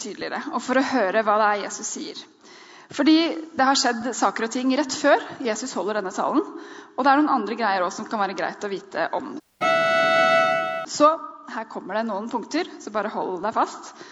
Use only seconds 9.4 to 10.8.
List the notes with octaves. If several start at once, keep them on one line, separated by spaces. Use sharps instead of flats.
E5 F#5